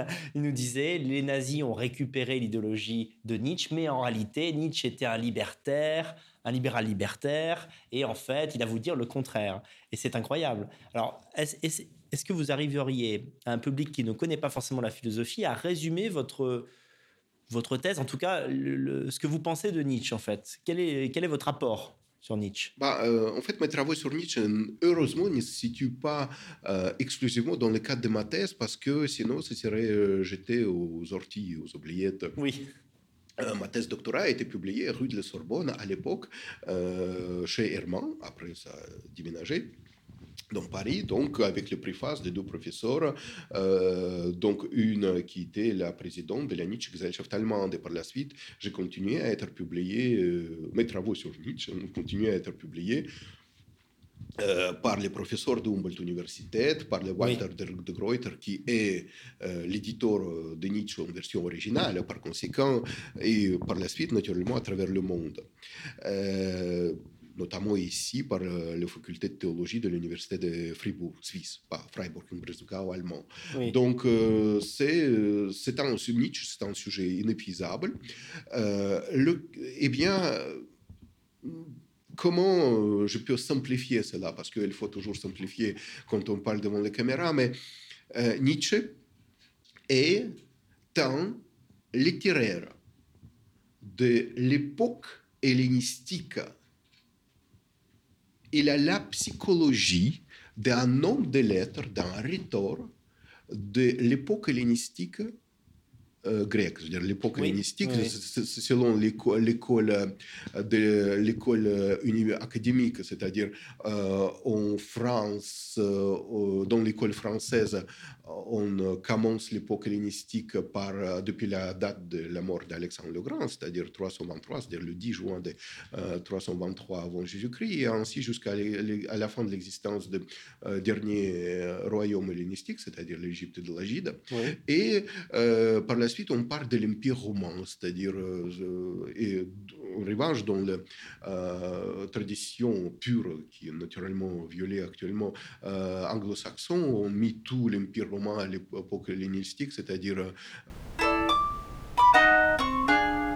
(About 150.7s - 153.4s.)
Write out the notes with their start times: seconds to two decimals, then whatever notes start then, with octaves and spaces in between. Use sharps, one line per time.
150.99 E4 A4 D5
151.29 D6
151.98 B5 D6
152.14 D#4 D#5 F#5 A5
152.59 C4 C#6
152.88 D4 G#4 F5 G#5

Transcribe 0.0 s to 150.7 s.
il nous disait, les nazis ont récupéré l'idéologie de Nietzsche, mais en réalité, Nietzsche était un libertaire, un libéral libertaire, et en fait, il a voulu dire le contraire. Et c'est incroyable. Alors, est-ce que vous arriveriez à un public qui ne connaît pas forcément la philosophie à résumer votre votre thèse, en tout cas, ce que vous pensez de Nietzsche, en fait? Quel est, quel est votre apport sur Nietzsche bah, euh, En fait, mes travaux sur Nietzsche, heureusement, ne se situent pas euh, exclusivement dans le cadre de ma thèse, parce que sinon, ce serait euh, jeté aux orties, aux oubliettes. Oui. ma thèse doctorat a été publiée rue de la Sorbonne à l'époque, chez Hermann, après ça a déménagé dans Paris, donc avec le préface de deux professeurs, euh, donc une qui était la présidente de la Nietzsche Gesellschaft allemande, et par la suite, j'ai continué à être publié, euh, mes travaux sur Nietzsche ont continué à être publiés euh, par les professeurs de Humboldt Université, par le Walter de, de Gruyter, qui est l'éditeur de Nietzsche en version originale, par conséquent, et par la suite, naturellement, à travers le monde notamment ici par euh, la faculté de théologie de l'université de Fribourg, Suisse, pas Freiburg, en allemand. Donc, euh, c'est, euh, c'est un, Nietzsche, c'est un sujet inépuisable. le, eh bien, comment je peux simplifier cela? Parce qu'il faut toujours simplifier quand on parle devant les caméras, mais Nietzsche est un littéraire de l'époque hellénistique il a la psychologie d'un homme de lettres, d'un rhétor de l'époque hellénistique euh, grecque, c'est-à-dire l'époque hellénistique, selon l'école de l'école euh, académique, c'est-à-dire euh, en France, dans l'école française, on commence l'époque hellénistique par, depuis la date de la mort d'Alexandre le Grand, c'est-à-dire 323, c'est-à-dire le 10 juin de 323 avant Jésus-Christ, et ainsi jusqu'à la fin de l'existence du dernier royaume hellénistique, c'est-à-dire l'Égypte de l'Agide. Et par la Ensuite, on parle de l'Empire romain, c'est-à-dire euh, et revanche, dans la tradition pure, qui est naturellement violée actuellement, anglo-saxon, on mis tout l'Empire romain à l'époque hellénistique, c'est-à-dire